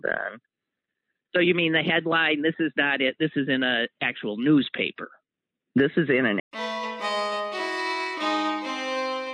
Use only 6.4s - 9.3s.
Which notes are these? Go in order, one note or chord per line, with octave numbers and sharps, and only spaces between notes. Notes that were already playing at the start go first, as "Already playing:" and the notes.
A3 B4
G#3 D#5
E4 F#4
G#3 D#4
C4 C5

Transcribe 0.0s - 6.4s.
on. So you mean the headline? This is not it. This is in a actual newspaper This is in an